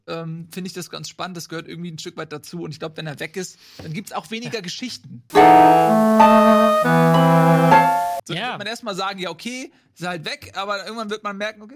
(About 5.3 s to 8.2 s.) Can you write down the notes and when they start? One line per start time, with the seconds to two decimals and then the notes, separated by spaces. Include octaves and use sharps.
5.35 E3 D#4 G#4 A4 F#5
5.87 A3
6.20 D#5 A5
6.84 E3 B3
7.14 C4 B5
7.71 C#5 F5 A5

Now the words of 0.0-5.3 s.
Ähm, Finde ich das ganz spannend. Das gehört irgendwie ein Stück weit dazu. Und ich glaube, wenn er weg ist, dann gibt's auch weniger Geschichten.